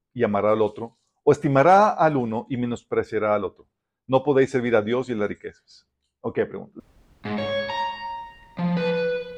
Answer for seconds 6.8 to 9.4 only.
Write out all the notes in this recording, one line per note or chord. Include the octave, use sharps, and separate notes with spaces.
G#2
C#5
A#5
F3
B4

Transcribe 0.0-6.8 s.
y amará al otro, o estimará al uno y menospreciará al otro. No podéis servir a Dios y a las riquezas. Ok, pregunta.